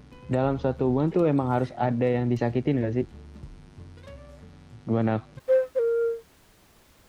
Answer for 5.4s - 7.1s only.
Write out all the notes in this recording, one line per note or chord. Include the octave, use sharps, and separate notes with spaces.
C5
C5
A#4